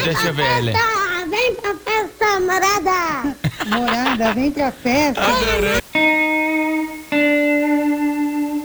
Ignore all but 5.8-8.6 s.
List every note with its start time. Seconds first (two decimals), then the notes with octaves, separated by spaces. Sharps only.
5.95 D#4
7.12 D4